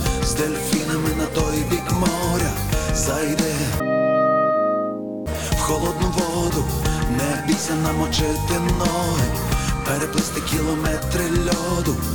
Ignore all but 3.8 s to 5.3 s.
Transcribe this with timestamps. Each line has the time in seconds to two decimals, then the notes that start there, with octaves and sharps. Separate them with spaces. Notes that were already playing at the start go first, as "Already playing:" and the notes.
Already playing: C3 D#3 G3 D#5
4.51 A#2 G#3 C4 D#4